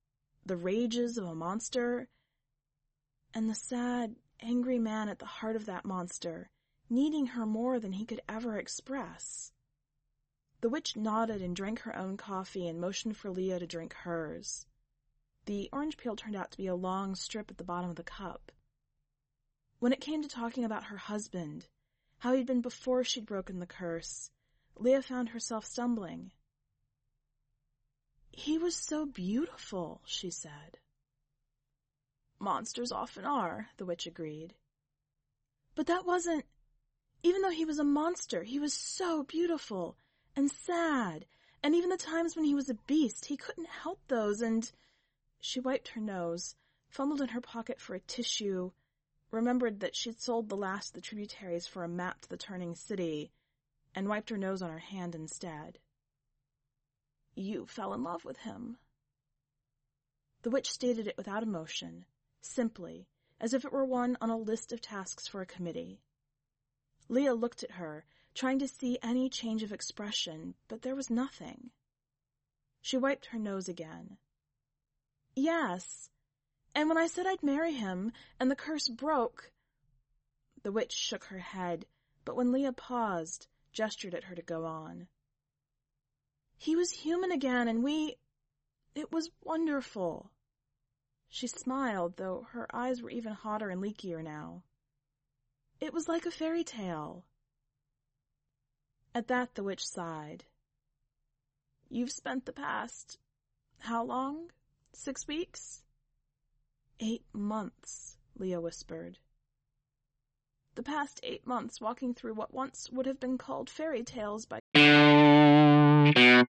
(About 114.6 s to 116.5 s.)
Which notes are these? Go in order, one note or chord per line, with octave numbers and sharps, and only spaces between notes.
D3
B2